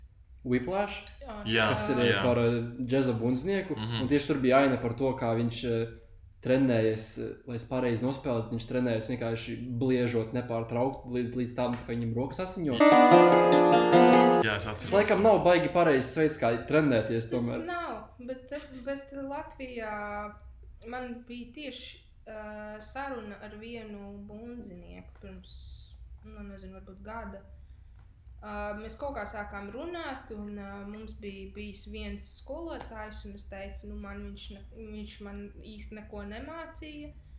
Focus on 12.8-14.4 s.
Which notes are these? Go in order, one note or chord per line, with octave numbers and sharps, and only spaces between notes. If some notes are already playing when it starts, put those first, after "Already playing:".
Already playing: D4 D#4
B3
F3
G#4
D4
A#3
F3 B3
G#4